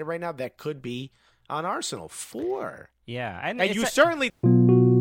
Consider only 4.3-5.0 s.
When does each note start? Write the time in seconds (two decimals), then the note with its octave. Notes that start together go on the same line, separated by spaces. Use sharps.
4.43 B2 F#3 B3 F4
4.69 F#4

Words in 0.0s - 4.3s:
right now that could be on Arsenal. Four. Yeah, and, And you a- certainly